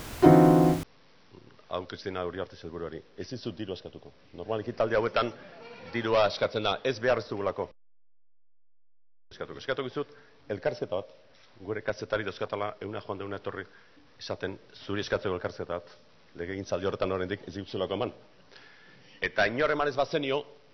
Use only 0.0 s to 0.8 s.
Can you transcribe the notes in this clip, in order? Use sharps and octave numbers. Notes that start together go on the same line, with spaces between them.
D3 E3 C4 D#4 F4 F#4